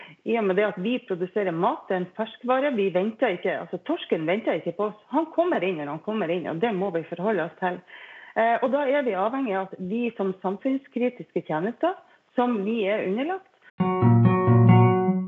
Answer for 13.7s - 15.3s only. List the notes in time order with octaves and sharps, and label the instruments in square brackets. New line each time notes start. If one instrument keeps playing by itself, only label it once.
[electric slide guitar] F#3
A#2
F#3
A#2
F#3